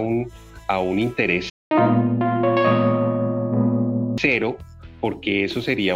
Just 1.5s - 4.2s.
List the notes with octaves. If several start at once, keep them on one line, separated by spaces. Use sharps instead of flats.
D#4
A#2 G#3 B3 F4
F4
C#5
C#5
A#2 G#3 B3 D#5
A#2 G#3 B3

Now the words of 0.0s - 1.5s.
un, a un interés